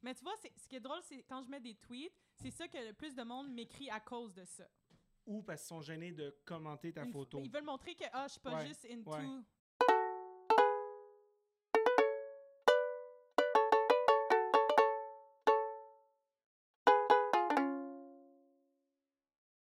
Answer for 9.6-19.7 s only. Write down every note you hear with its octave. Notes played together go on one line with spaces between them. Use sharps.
B4
F#4 A4
A4
G#4 B4
A4
B4
A4 C#5
B4 D5
B4 D5
A4 C#5
A4 C#5
B4 D5
A4 C#5
F#4 A4
A4 C#5
D5
A4 C#5
A4 C#5
G#4 B4
G#4 B4
F4 G#4
D4
C#4 F4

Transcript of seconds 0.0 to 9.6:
Mais tu vois, ce qui est drôle, c'est quand je mets des tweets, c'est ça que le plus de monde m'écrit à cause de ça. Ou parce qu'ils sont gênés de commenter ta Ils- photo. Ils veulent montrer que ah, je suis pas Ouais, juste into ouais.